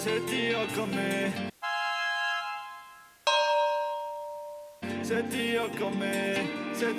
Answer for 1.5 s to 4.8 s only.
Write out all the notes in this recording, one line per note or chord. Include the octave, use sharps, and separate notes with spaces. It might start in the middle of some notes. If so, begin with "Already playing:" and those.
F5 G#5 C6 E6
D5 A#5 C6